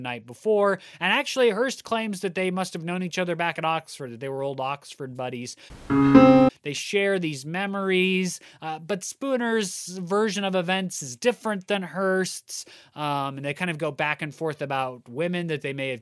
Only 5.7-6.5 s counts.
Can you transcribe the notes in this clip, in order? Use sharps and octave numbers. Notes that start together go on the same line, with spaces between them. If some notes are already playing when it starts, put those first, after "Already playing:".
C#3
C4